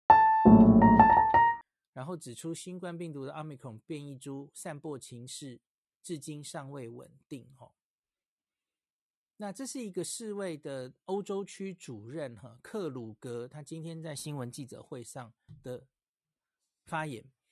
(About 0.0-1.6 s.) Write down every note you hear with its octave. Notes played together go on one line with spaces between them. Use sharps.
A5
A#1 A2 F#3
A#5
A5
A#5
A5
A#5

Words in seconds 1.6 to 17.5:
然后指出，新冠病毒的奥密克戎变异株散播情势至今尚未稳定。哈，那这是一个世卫的欧洲区主任哈克鲁格，他今天在新闻记者会上的发言，